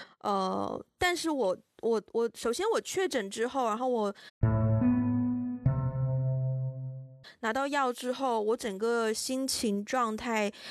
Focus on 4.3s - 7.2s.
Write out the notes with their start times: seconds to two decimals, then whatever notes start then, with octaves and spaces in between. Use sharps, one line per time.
4.43 A2
4.81 B3
5.66 C3